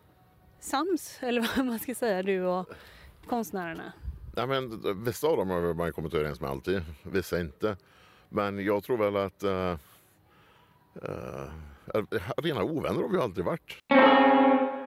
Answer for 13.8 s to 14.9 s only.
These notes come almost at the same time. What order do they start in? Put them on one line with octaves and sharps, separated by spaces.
C#4 C4 E4 A4 G#4